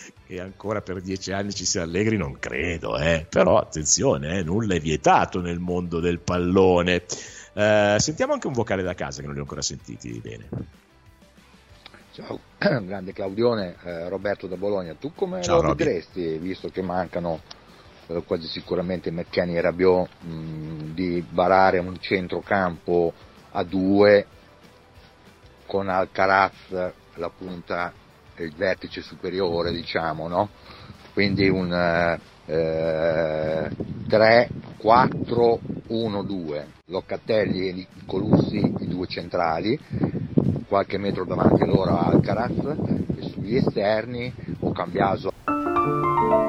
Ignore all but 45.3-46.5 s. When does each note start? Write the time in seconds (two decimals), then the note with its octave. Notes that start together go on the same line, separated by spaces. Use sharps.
45.48 D4 E6
45.66 F4
45.76 D6
45.85 D3
46.03 F4 C6
46.17 A3 A#5
46.31 E5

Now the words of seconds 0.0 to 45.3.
che ancora per dieci anni ci sia Allegri non credo eh. però attenzione eh, nulla è vietato nel mondo del pallone. Eh, sentiamo anche un vocale da casa che non li ho ancora sentiti bene. Ciao grande Claudione eh, Roberto da Bologna. Tu come ciao, lo vedresti visto che mancano eh, quasi sicuramente McKenny e Rabiot mh, di barare un centrocampo a due con Alcaraz la punta il vertice superiore, diciamo, no? Quindi un eh, 3, 4, 1, 2. Locatelli e Colussi, i due centrali, qualche metro davanti a loro Alcaraz, e sugli esterni o Cambiaso